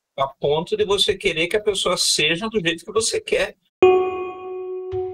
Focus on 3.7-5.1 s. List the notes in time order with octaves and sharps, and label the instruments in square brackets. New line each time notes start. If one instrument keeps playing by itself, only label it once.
[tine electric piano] F#4